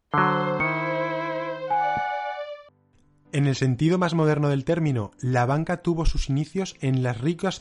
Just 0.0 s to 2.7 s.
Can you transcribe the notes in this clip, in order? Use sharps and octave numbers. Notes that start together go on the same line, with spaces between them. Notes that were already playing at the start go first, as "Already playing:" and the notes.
D3 F#3 C5 C6
D#3 E4 C#7
D5 F#5 G#5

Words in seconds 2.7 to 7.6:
En el sentido más moderno del término, la banca tuvo sus inicios en las ricas